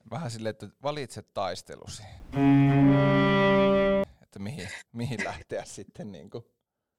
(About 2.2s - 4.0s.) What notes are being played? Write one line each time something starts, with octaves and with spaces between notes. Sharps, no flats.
C#3
G3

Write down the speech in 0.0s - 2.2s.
Vähän silleen, että valitset taistelusi,